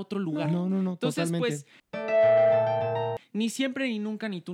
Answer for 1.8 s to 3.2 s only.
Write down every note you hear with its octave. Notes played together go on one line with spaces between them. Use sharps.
A3 D5
E5
A#2 G5
G5
A#2 G5 A5
G5
A#2 A5
A#5